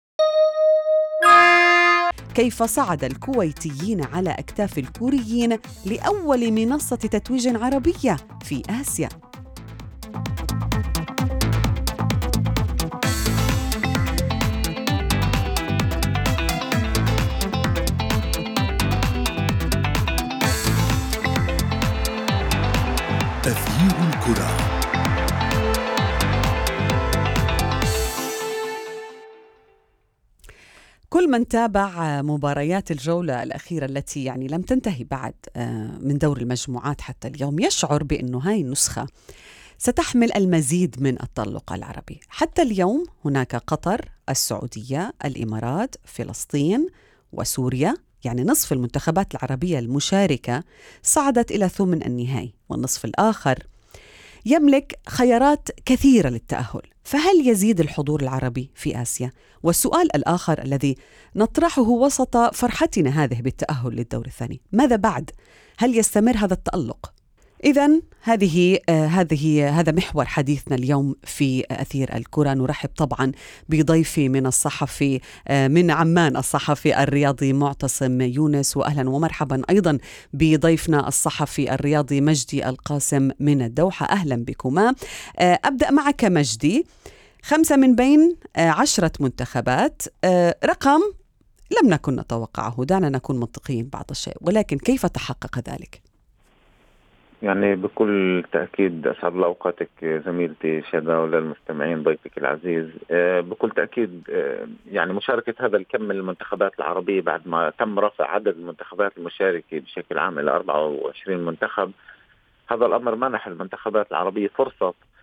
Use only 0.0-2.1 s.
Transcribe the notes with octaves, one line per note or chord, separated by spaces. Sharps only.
D#5
F4 D#6 F6 G#6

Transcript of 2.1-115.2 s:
كيف صعد الكويتيين على أكتاف الكوريين لأول منصة تتويج عربية في آسيا. كل من تابع مباريات الجولة الأخيرة التي يعني لم تنتهي بعد آه، من دور المجموعات حتى اليوم يشعر بأنه هاي النسخة ستحمل المزيد من التألق العربي. حتى اليوم هناك قطر السعودية الإمارات فلسطين وسوريا يعني نصف المنتخبات العربية المشاركة صعدت إلى ثمن النهائي والنصف الآخر يملك خيارات كثيرة للتأهل فهل يزيد الحضور العربي في آسيا؟ والسؤال الآخر الذي نطرحه وسط فرحتنا هذه بالتأهل للدور الثاني ماذا بعد؟ هل يستمر هذا التألق؟ إذا هذه آه هذه هذا محور حديثنا اليوم في أثير الكرة. نرحب طبعا بضيفي من الصحفي آه من عمان الصحفي الرياضي معتصم يونس. وأهلا ومرحبا أيضا بضيفنا الصحفي الرياضي مجدي القاسم من الدوحة. أهلا بكما. آه أبدأ معك مجدي. خمسة من بين عشرة منتخبات. رقم لم نكن نتوقعه دعنا نكون منطقيين بعض الشيء ولكن كيف تحقق ذلك؟ يعني بكل تأكيد أسعد الله أوقاتك زميلتي شذا وللمستمعين ضيفك العزيز. آه، بكل تأكيد آه، يعني مشاركة هذا الكم من المنتخبات العربية بعد ما تم رفع عدد المنتخبات المشاركة بشكل عام إلى 24 منتخب هذا الأمر منح المنتخبات العربية فرصة